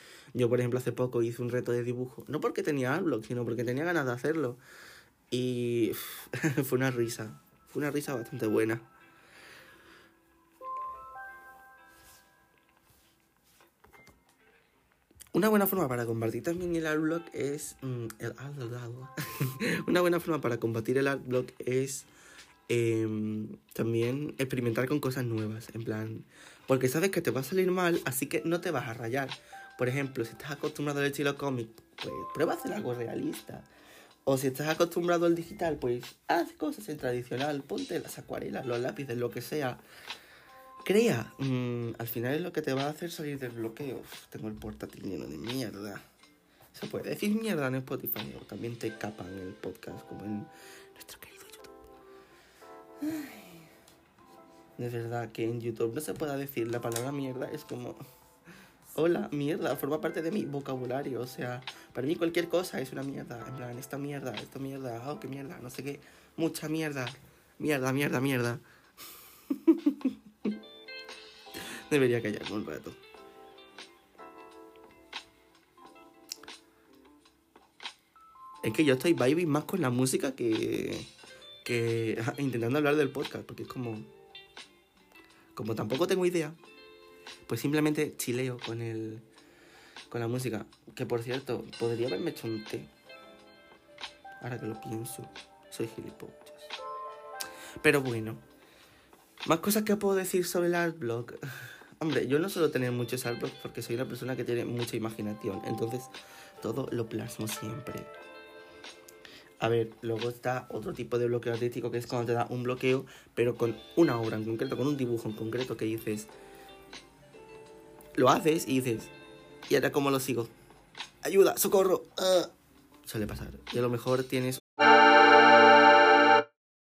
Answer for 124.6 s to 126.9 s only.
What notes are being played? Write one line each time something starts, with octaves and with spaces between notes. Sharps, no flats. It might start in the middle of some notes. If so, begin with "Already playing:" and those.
A#2 D4 A4 G5 F6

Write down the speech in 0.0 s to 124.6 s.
Yo, por ejemplo, hace poco hice un reto de dibujo. No porque tenía block, sino porque tenía ganas de hacerlo. Y fue una risa. Fue una risa bastante buena. Una buena forma para combatir también el art block es. mm, el, una buena forma para combatir el art block es em, también experimentar con cosas nuevas. En plan. Porque sabes que te va a salir mal, así que no te vas a rayar. Por ejemplo, si estás acostumbrado al estilo cómic, pues prueba hacer algo realista. O si estás acostumbrado al digital, pues haz cosas en tradicional. Ponte las acuarelas, los lápices, lo que sea. Crea. Mm, al final es lo que te va a hacer salir del bloqueo. Uf, tengo el portátil lleno de mierda. Se puede decir mierda en Spotify o también te capan el podcast como en nuestro querido. De verdad que en YouTube no se pueda decir la palabra mierda. Es como... Hola, mierda, forma parte de mi vocabulario. O sea, para mí cualquier cosa es una mierda. En plan, esta mierda, esta mierda, oh, qué mierda, no sé qué. Mucha mierda. Mierda, mierda, mierda. Debería callarme un rato. Es que yo estoy vibing más con la música que. Que intentando hablar del podcast, porque es como. Como tampoco tengo idea, pues simplemente chileo con el. con la música. Que por cierto, podría haberme hecho un té. Ahora que lo pienso, soy gilipollas. Pero bueno. Más cosas que puedo decir sobre el artblock. Hombre, yo no suelo tener muchos artblocks porque soy una persona que tiene mucha imaginación. Entonces, todo lo plasmo siempre. A ver, luego está otro tipo de bloqueo artístico que es cuando te da un bloqueo, pero con una obra en concreto, con un dibujo en concreto que dices. Lo haces y dices. ¿Y ahora cómo lo sigo? ¡Ayuda! ¡Socorro! ¡Ah! Suele pasar. Y a lo mejor tienes